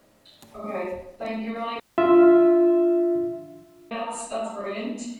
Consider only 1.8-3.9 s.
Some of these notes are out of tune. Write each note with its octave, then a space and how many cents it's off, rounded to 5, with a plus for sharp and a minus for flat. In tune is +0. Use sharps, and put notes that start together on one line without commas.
D4 +0 F4 -5 E5 +0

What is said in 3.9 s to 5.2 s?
That's that's brilliant.